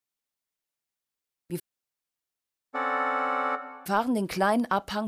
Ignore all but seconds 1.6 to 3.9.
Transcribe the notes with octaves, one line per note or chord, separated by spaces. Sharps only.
C4 C#4 A4 D5 F#5